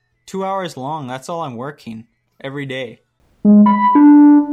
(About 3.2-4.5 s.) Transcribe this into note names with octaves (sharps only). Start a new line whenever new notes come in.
G#3
B5
D4